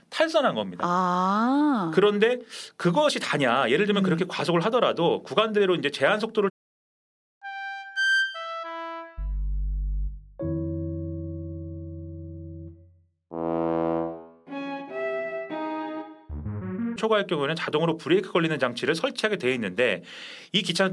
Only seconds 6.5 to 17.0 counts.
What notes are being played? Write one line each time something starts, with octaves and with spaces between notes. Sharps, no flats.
G5
G6
E5
E4
G1
F2 D#3 E4 C#5
E2
C#4 G#5
G4 E5
D#4 G#4
D2
G#2
F#3
A#3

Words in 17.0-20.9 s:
초과할 경우에는 자동으로 브레이크 걸리는 장치를 설치하게 돼 있는데 이 기차는